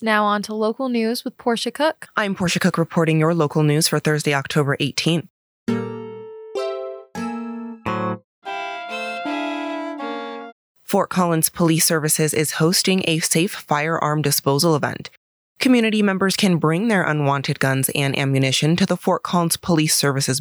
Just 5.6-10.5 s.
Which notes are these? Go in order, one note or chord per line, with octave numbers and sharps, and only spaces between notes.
A#2 G3 A#3 A4 A#5
G4 C5 E5
A3 A#3 G#5 E6
A2 F#3 C5
E4 G4 F5
A3 C5 E6
D4 E4 G#4 E5
A#3 C#4 F5